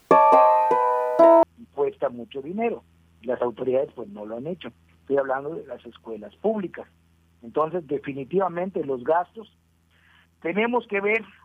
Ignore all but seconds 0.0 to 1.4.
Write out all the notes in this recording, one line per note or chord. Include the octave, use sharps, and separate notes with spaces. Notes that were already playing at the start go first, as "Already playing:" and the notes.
C#5 D#5 A5 D6
C5 D#5 G5
B4
E4 A#5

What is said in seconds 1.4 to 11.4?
cuesta mucho dinero. Las autoridades pues no lo han hecho. Estoy hablando de las escuelas públicas. Entonces, definitivamente los gastos tenemos que ver